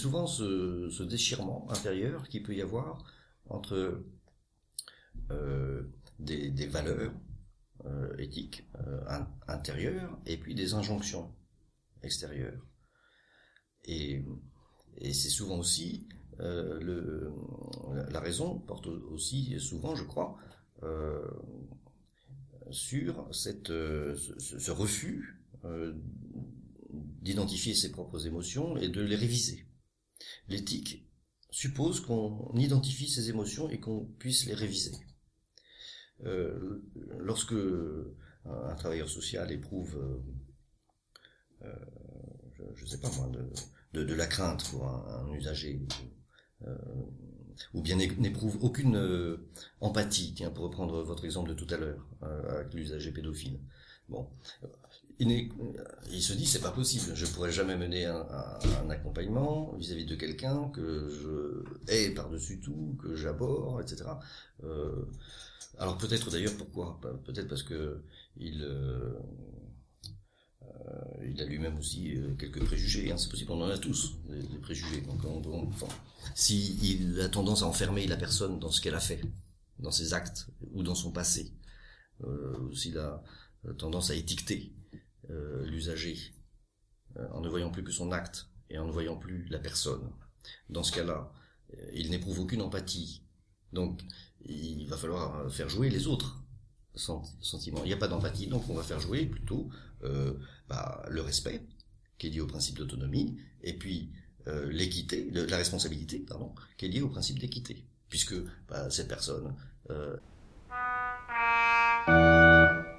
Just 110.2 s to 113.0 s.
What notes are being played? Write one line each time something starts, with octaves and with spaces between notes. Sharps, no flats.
B3
A#3
E2 D5 F#5